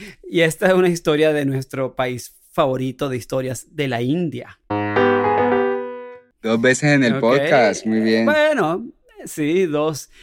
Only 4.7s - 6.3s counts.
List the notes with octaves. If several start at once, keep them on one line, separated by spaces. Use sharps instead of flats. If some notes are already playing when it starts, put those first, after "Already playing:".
Already playing: G#2
B3 G4
G#4
B3
G4